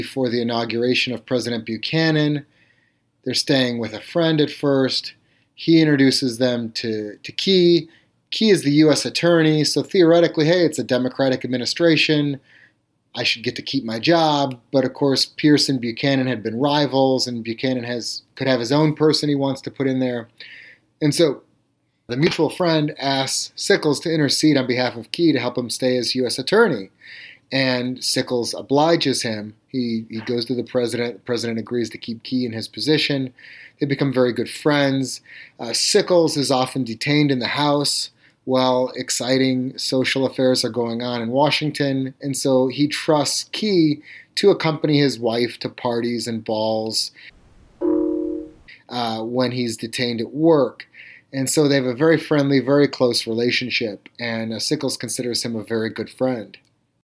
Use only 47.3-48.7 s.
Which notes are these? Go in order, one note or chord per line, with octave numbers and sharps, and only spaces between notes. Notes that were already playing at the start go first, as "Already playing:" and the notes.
D#4 F4 A#4 C#5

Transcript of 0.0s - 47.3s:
for the inauguration of President Buchanan. They're staying with a friend at first. He introduces them to, to Key. Key is the U.S. Attorney, so theoretically, hey, it's a Democratic administration. I should get to keep my job. But of course, Pierce and Buchanan had been rivals, and Buchanan has could have his own person he wants to put in there. And so the mutual friend asks Sickles to intercede on behalf of Key to help him stay as U.S. attorney. And Sickles obliges him. He, he goes to the president. The president agrees to keep Key in his position. They become very good friends. Uh, Sickles is often detained in the House while exciting social affairs are going on in Washington. And so he trusts Key to accompany his wife to parties and balls